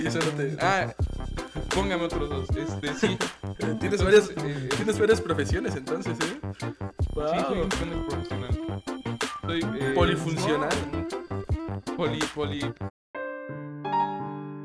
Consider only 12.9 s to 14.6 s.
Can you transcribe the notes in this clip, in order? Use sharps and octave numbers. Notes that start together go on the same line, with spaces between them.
D4 C5
D3
G3 G#5
A#5
G#5
D3